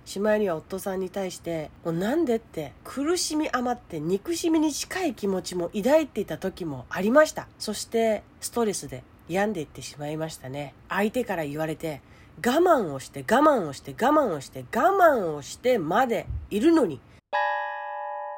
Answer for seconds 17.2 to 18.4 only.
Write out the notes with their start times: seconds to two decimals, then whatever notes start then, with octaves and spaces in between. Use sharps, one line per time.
17.33 D5 G#5 A5 B5 G#6 A#6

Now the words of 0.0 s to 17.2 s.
しまいには夫さんに対して、もうなんでって苦しみ余って憎しみに近い気持ちも抱いていた時もありました。そしてストレスで病んでいってしまいましたね。相手から言われて、我慢をして我慢をして我慢をして我慢をしてまでいるのに、